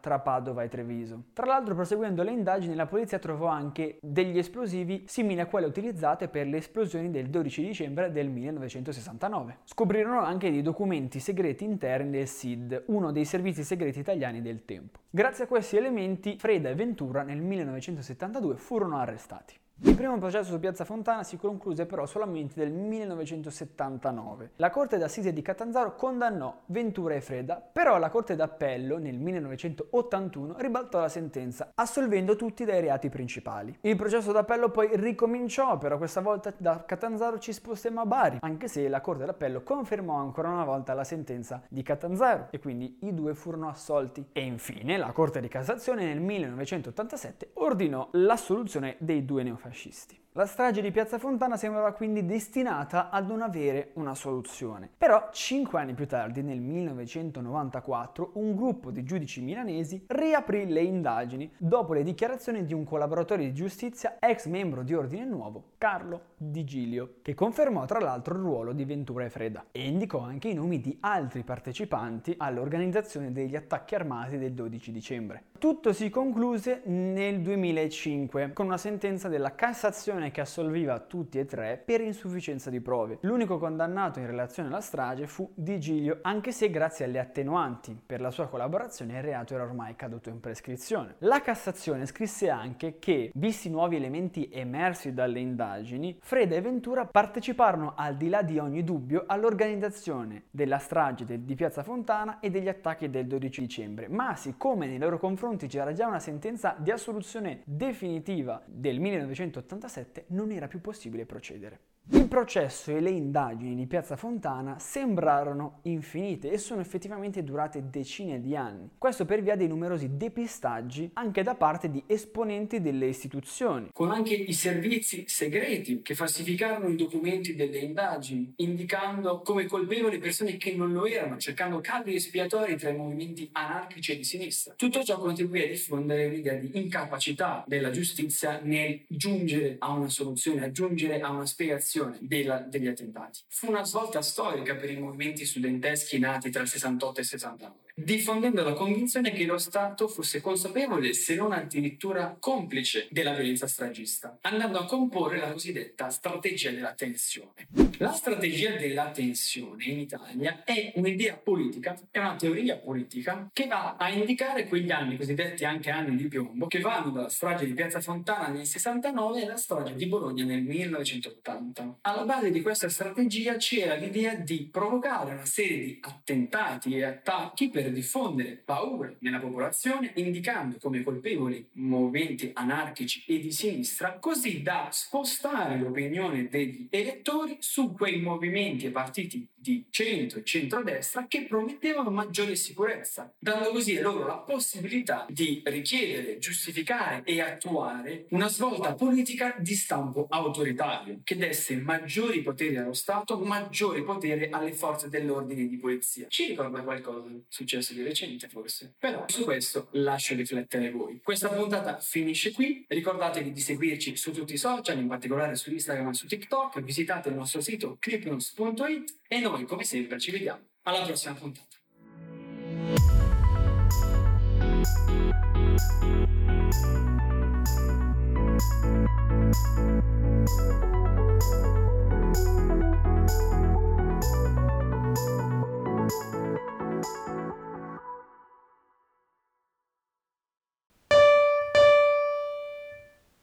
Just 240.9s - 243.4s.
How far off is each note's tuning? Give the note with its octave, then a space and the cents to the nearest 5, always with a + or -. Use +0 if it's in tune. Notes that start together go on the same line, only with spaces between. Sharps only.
D5 -15
D5 -15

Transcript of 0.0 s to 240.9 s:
tra Padova e Treviso. Tra l'altro, proseguendo le indagini, la polizia trovò anche degli esplosivi simili a quelli utilizzati per le esplosioni del 12 dicembre del 1969. Scoprirono anche dei documenti segreti interni del SID, uno dei servizi segreti italiani del tempo. Grazie a questi elementi, Freda e Ventura nel 1972 furono arrestati. Il primo processo su Piazza Fontana si concluse però solamente nel 1979. La Corte d'Assise di Catanzaro condannò Ventura e Freda, però la Corte d'Appello nel 1981 ribaltò la sentenza, assolvendo tutti dai reati principali. Il processo d'appello poi ricominciò, però questa volta da Catanzaro ci spostiamo a Bari, anche se la Corte d'Appello confermò ancora una volta la sentenza di Catanzaro e quindi i due furono assolti. E infine la Corte di Cassazione nel 1987 ordinò l'assoluzione dei due neofascisti fascisti. La strage di Piazza Fontana sembrava quindi destinata a non avere una soluzione. Però, cinque anni più tardi, nel 1994, un gruppo di giudici milanesi riaprì le indagini dopo le dichiarazioni di un collaboratore di giustizia, ex membro di Ordine Nuovo, Carlo Di Giglio, che confermò tra l'altro il ruolo di Ventura e Freda e indicò anche i nomi di altri partecipanti all'organizzazione degli attacchi armati del 12 dicembre. Tutto si concluse nel 2005 con una sentenza della Cassazione che assolviva tutti e tre per insufficienza di prove. L'unico condannato in relazione alla strage fu Di Giglio, anche se grazie alle attenuanti per la sua collaborazione il reato era ormai caduto in prescrizione. La Cassazione scrisse anche che, visti nuovi elementi emersi dalle indagini, Freda e Ventura parteciparono al di là di ogni dubbio all'organizzazione della strage di Piazza Fontana e degli attacchi del 12 dicembre, ma siccome nei loro confronti c'era già una sentenza di assoluzione definitiva del 1987, non era più possibile procedere. Il processo e le indagini di Piazza Fontana sembrarono infinite e sono effettivamente durate decine di anni. Questo per via dei numerosi depistaggi anche da parte di esponenti delle istituzioni. Con anche i servizi segreti che falsificarono i documenti delle indagini, indicando come colpevoli persone che non lo erano, cercando capi espiatori tra i movimenti anarchici e di sinistra. Tutto ciò contribuì a diffondere l'idea di incapacità della giustizia nel giungere a una soluzione, a giungere a una spiegazione della, degli attentati. Fu una svolta storica per i movimenti studenteschi nati tra il 68 e il 69 diffondendo la convinzione che lo Stato fosse consapevole, se non addirittura complice, della violenza stragista, andando a comporre la cosiddetta strategia della tensione. La strategia della tensione in Italia è un'idea politica, è una teoria politica che va a indicare quegli anni cosiddetti anche anni di piombo, che vanno dalla strage di Piazza Fontana nel 69 alla strage di Bologna nel 1980. Alla base di questa strategia c'era l'idea di provocare una serie di attentati e attacchi per per diffondere paura nella popolazione, indicando come colpevoli movimenti anarchici e di sinistra, così da spostare l'opinione degli elettori su quei movimenti e partiti di centro e centrodestra che promettevano maggiore sicurezza, dando così a loro la possibilità di richiedere, giustificare e attuare una svolta politica di stampo autoritario, che desse maggiori poteri allo Stato, maggiori poteri alle forze dell'ordine di polizia. Ci ricorda qualcosa successo di recente forse? Però su questo lascio riflettere voi. Questa puntata finisce qui, ricordatevi di seguirci su tutti i social, in particolare su Instagram e su TikTok, visitate il nostro sito clipnos.it e noi, come sempre, ci vediamo alla prossima puntata. Thank